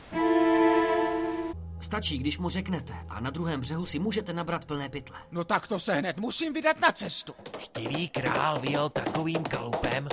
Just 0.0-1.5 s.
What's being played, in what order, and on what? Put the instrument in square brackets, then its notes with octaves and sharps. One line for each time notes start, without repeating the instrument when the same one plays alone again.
[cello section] E4 F4 A4